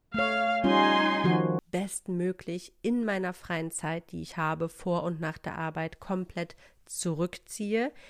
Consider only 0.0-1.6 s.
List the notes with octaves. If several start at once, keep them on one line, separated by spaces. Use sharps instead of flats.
A3 C#5 F5
G3 C#4 D#4 F4 G#5 C6
D#3 F3 F#4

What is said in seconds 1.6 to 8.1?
bestmöglich in meiner freien Zeit, die ich habe, vor und nach der Arbeit, komplett zurückziehe